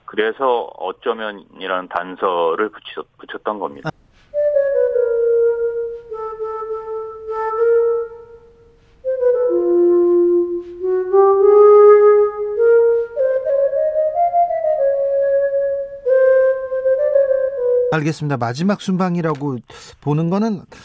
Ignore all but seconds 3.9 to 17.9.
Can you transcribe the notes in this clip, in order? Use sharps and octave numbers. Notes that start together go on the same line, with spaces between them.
D5
C#5
B4
A#4
A4
A4
A4
A4
A#4
C5
B4
A4
F4
F#4
G4
G#4
A#4
D5
C5
D#5
C#5
D#5
D#5
F5
F5
E5
D#5
C#5
B4
C5
C5
C5
D5
C#5
C5
B4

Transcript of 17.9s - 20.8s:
알겠습니다. 마지막 순방이라고 보는 거는